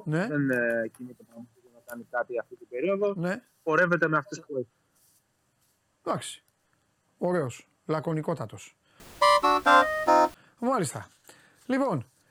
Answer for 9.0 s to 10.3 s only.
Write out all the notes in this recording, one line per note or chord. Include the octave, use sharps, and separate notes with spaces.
D5 B5 C6
D4 F#4 E6
C4 D4 C5 F5
D#5
C4 D#4 F4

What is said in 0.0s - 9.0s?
Ναι. Δεν ε, κινείται το για να κάνει κάτι αυτή την περίοδο. Ναι, Πορεύεται με αυτού που έχει. εντάξει. Ωραίος, λακωνικότατος.